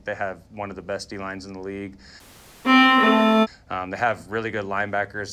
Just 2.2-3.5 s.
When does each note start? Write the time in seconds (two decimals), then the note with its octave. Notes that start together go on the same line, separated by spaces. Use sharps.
2.65 C4
2.99 A3